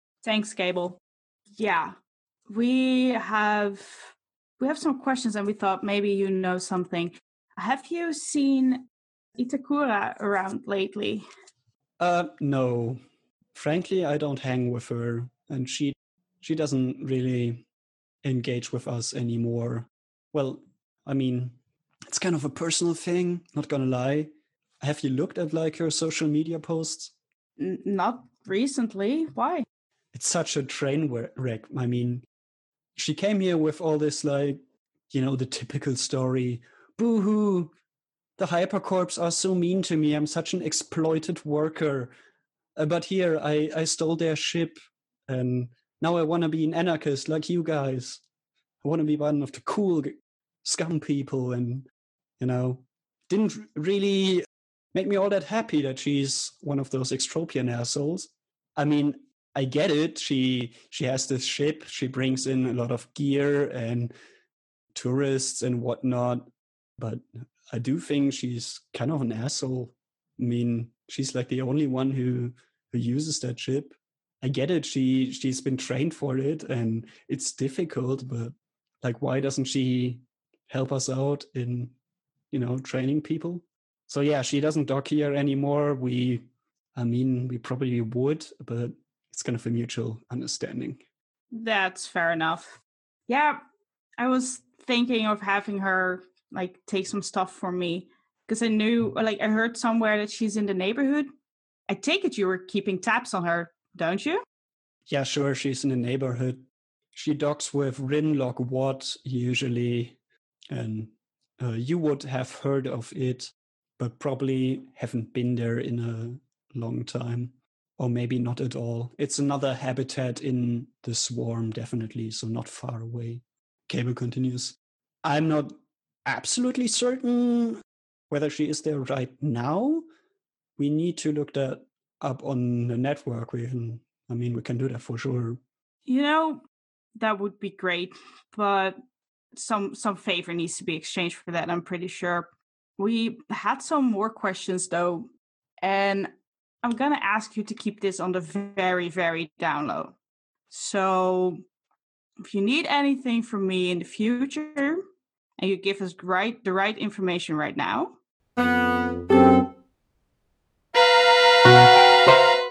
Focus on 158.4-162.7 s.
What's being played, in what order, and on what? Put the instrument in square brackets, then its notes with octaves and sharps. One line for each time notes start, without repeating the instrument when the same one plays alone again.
[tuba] F2 [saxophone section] B3
[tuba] F#2 [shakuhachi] C4 [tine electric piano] G4 [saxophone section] A4
[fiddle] B4 [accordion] F5 A#5
[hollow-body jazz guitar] B2 [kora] F#4
[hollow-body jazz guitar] G5
C5 E5 C6